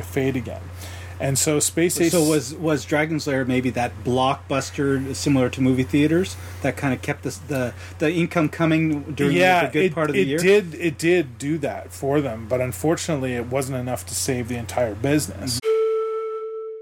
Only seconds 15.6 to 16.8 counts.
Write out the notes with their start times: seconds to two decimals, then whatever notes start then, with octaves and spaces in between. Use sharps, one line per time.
15.64 A4